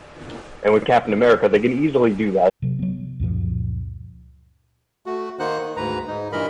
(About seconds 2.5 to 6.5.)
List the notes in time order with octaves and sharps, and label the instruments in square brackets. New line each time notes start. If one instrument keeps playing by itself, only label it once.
[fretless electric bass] C3 F#3
F#3 B3
C#2 F#2 A#2 F3
[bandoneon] A3 F#4
D#3 A#3 D#4 C5 F#5 F#6
D#3
D2 G#2 B4 A#5
G#2 D#4
G2 A#2 E3 A#4 D#5 B5